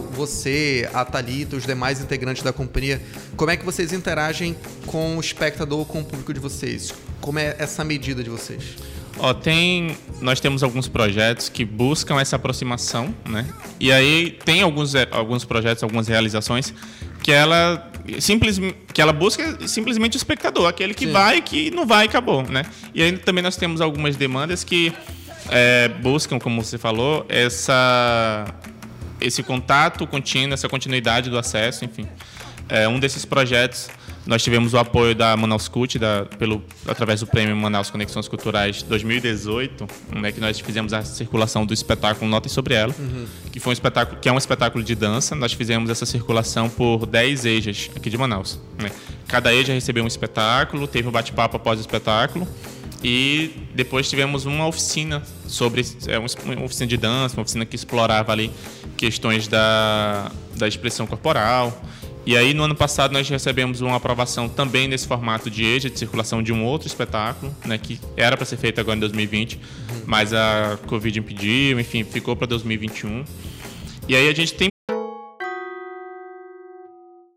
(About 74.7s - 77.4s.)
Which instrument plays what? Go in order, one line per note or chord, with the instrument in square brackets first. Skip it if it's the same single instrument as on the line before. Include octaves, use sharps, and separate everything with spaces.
[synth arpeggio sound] A3 A#4 B4 [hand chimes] G#5 C#6
[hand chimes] F4 F#5 D#6 [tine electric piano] F#4 G6 B6